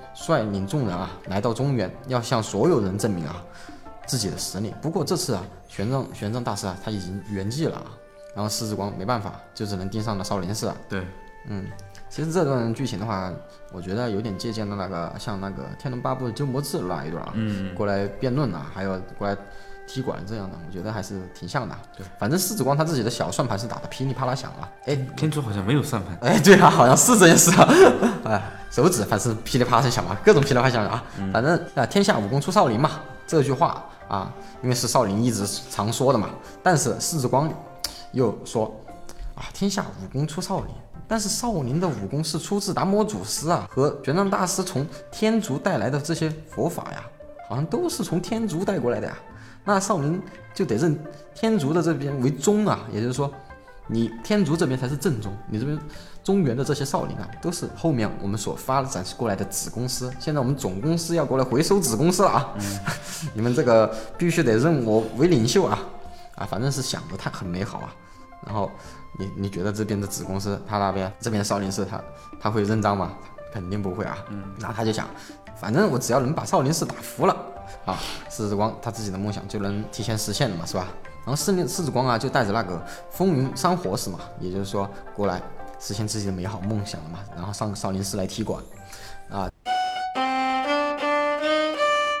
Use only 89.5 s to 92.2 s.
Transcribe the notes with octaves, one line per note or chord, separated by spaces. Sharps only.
F#5
C4
D4
D4
D#4
D5